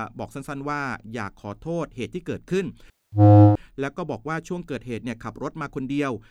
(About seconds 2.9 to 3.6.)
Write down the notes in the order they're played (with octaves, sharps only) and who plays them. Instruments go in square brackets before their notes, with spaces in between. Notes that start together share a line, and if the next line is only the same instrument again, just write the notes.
[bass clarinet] G#2